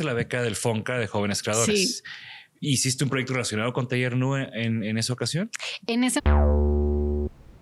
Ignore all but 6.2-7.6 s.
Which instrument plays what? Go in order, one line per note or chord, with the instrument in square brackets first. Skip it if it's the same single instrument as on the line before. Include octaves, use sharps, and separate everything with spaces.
[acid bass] D2